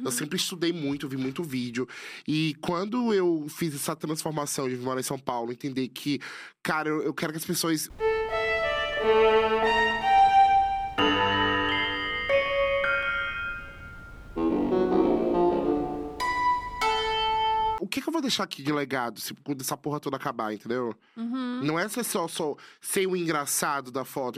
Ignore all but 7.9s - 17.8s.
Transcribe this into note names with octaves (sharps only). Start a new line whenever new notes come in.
A4
E5
D5
A3
A#5
G5
G2 A4 D#6 F7 F#7
A#6
C7 G7
C#5 C#7 D#7
F6 G6
F6
E2
G1
F#3
C2
A#1
A#1
F3
C#2
D3
B5
A4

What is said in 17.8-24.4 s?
O que, que eu vou deixar aqui de legado se quando essa porra toda acabar, entendeu? Uhum. Não é ser só, só ser o engraçado da foto.